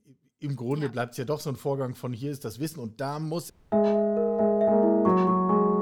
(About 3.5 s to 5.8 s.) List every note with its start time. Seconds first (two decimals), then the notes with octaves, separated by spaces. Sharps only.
3.72 G#3 E5
3.95 E5
4.17 A#4
4.39 G#3 E5
4.61 E5
4.67 G#3
4.72 A#3
4.83 E4
5.05 F#3 C#6
5.27 F#3 C#6
5.49 G#3 C#6